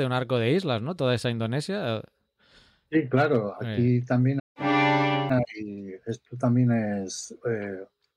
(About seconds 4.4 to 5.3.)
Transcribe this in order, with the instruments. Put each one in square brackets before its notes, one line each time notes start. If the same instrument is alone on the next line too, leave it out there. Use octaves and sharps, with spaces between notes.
[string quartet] C#3 G3 [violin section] D4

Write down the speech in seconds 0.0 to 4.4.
de un arco de islas, ¿no? Toda esa Indonesia. Sí, claro, aquí también